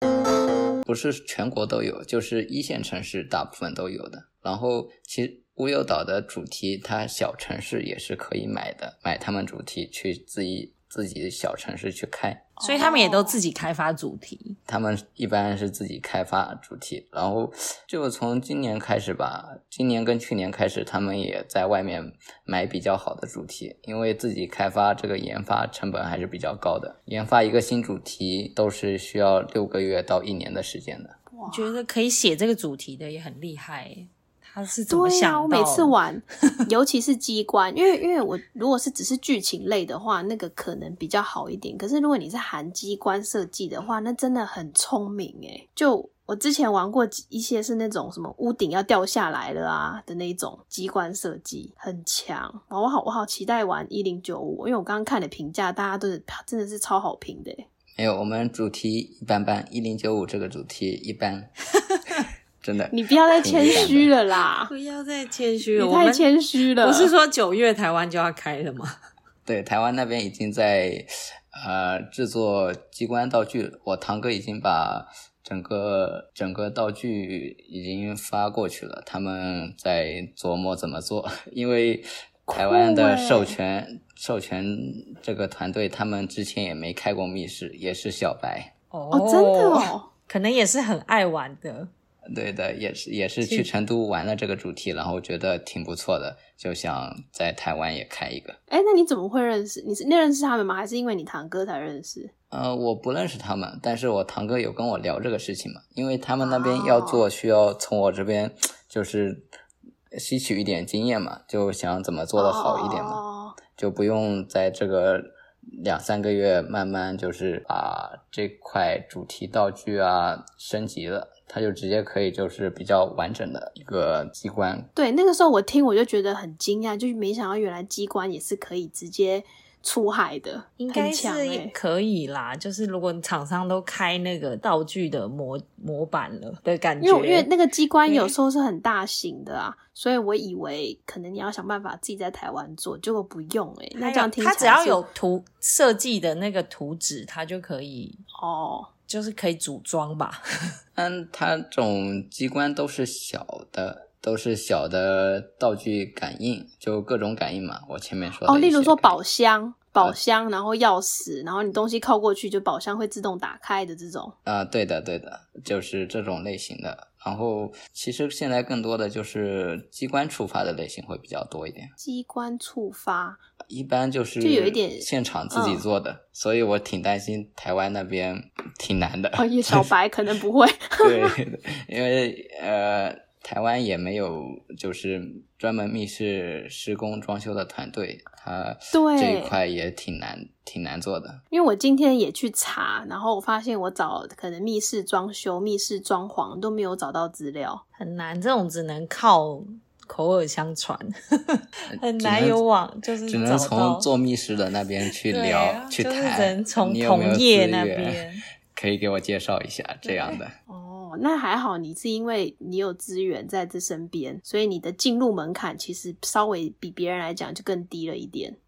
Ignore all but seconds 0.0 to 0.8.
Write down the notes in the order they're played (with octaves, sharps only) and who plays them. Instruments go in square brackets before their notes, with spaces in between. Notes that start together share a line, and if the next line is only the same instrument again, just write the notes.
[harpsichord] A#2 [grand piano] C4
[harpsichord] A3 D#4 A4 [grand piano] C4
[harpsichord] A#2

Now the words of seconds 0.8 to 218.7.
不是全国都有，就是一线城市大部分都有的。然后其实无忧岛的主题，它小城市也是可以买的，买他们主题去自己自己的小城市去开。所以他们也都自己开发主题。他们一般是自己开发主题，然后就从今年开始吧，今年跟去年开始，他们也在外面买比较好的主题，因为自己开发这个研发成本还是比较高的，研发一个新主题都是需要六个月到一年的时间的。我觉得可以写这个主题的也很厉害耶，他是怎么对呀、想到的？我每次玩，尤其是机关，因为因为我如果是只是剧情类的话，那个可能比较好一点。可是如果你是含机关设计的话，那真的很聪明诶。就我之前玩过一些是那种什么屋顶要掉下来了啊的那种机关设计，很强。我好我好期待玩一零九五，因为我刚刚看的评价，大家都是真的是超好评的诶。没有，我们主题一般般，一零九五这个主题一般，真的。你不要再谦虚了啦， 不要再谦虚了，你太谦虚了。不是说九月台湾就要开了吗？对，台湾那边已经在呃制作机关道具了，我堂哥已经把整个整个道具已经发过去了，他们在琢磨怎么做， 因为台湾的授权授权这个团队，他们之前也没开过密室，也是小白。哦哦，真的哦。可能也是很爱玩的。对的，也是也是去成都玩了这个主题，然后觉得挺不错的，就想在台湾也开一个。哎，那你怎么会认识？你是你认识他们吗？还是因为你堂哥才认识？呃，我不认识他们，但是我堂哥有跟我聊这个事情嘛，因为他们那边要做，需要从我这边就是吸取一点经验嘛，就想怎么做的好一点嘛，哦就不用在这个两三个月慢慢就是把这块主题道具啊升级了，它就直接可以就是比较完整的一个机关。对，那个时候我听我就觉得很惊讶，就是没想到原来机关也是可以直接出海的，应该是欸可以啦，就是如果厂商都开那个道具的模模板了的感觉，因为因为那个机关有时候是很大型的啊，所以我以为可能你要想办法自己在台湾做，结果不用哎、那这样听起来它只要有图设计的那个图纸，它就可以哦就是可以组装吧。嗯它这种机关都是小的，都是小的道具感应，就各种感应嘛。我前面说的哦，例如说宝箱。宝箱，然后钥匙，然后你东西靠过去，就宝箱会自动打开的这种。啊、对的对的，就是这种类型的。然后其实现在更多的就是机关触发的类型会比较多一点，机关触发，一般就是就有一点现场自己嗯做的，所以我挺担心台湾那边挺难的。哦，也 小白可能不会。对，因为呃，台湾也没有就是专门密室施工装修的团队，它对这一块也挺难挺难做的。因为我今天也去查，然后我发现我找可能密室装修、密室装潢都没有找到资料。很难，这种只能靠口耳相传，很难有网，就是只能从做密室的那边去聊、啊去谈。从同业那边。可以给我介绍一下这样的？哦，那还好，你是因为你有资源在这身边，所以你的进入门槛其实稍微比别人来讲就更低了一点。